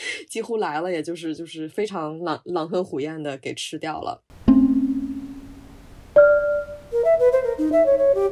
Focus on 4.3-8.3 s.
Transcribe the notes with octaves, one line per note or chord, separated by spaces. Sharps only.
A3 C4 C#4
D5 F6
A#4
E5
B4
C5
A#4
D#4
E5
C#5
C#5
G4